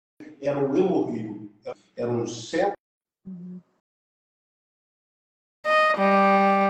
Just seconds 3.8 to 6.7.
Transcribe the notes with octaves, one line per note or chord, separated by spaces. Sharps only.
D#5
G3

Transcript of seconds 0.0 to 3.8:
momento era o Hemorrio, era um centro,